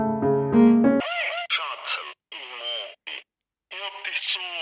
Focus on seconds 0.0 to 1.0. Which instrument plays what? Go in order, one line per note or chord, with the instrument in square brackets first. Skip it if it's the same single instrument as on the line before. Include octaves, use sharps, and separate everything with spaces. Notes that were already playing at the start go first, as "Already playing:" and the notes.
Already playing: [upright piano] C#3 A3
C#3
[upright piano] G#3 [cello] A#3
[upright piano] C#4